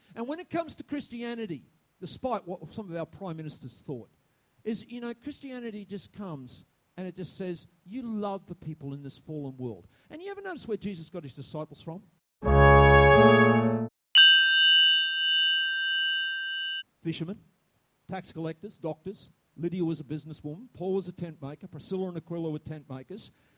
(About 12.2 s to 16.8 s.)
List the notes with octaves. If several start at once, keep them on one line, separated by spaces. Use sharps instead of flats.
C#2 C#3 G#4 C#5
A#2 A3
G6 F7 F#7